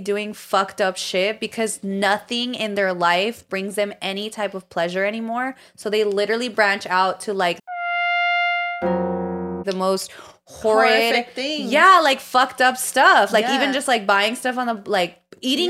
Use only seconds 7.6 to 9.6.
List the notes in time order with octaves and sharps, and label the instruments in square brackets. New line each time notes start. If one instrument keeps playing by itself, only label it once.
[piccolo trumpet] F5
[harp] F2 F#3 A#4